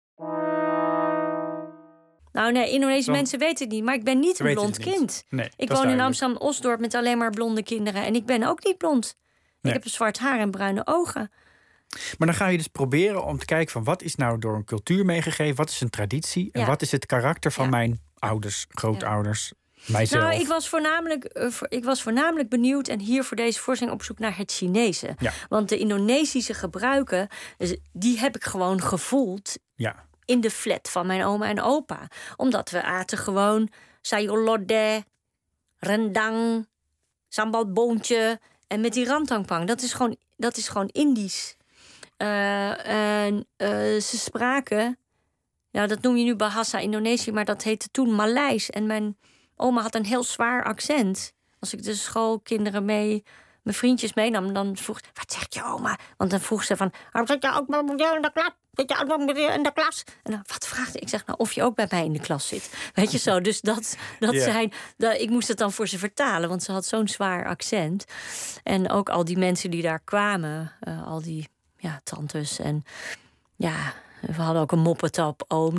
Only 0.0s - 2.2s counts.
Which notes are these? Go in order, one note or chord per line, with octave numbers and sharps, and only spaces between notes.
E3 D#4